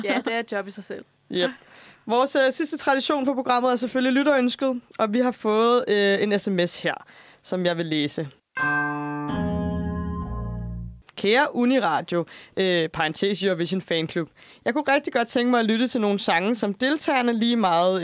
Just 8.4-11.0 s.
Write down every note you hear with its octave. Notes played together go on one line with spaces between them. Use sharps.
D3 C5
D#1 F2 G#3 B3
A#1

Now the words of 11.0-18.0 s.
Kære Uniradio, øh, parentes Eurovision Fanklub. Jeg kunne rigtig godt tænke mig at lytte til nogle sange, som deltagerne lige meget,